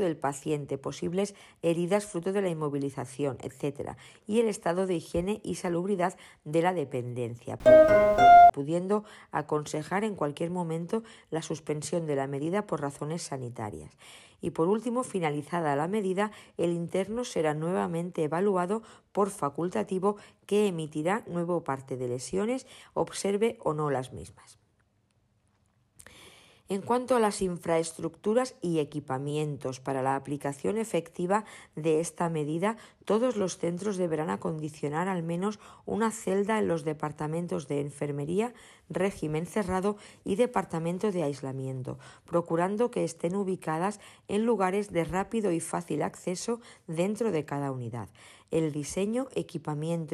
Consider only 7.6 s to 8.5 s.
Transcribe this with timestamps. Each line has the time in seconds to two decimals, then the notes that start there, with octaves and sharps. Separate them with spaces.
7.66 D#4
7.88 G#3
8.18 F5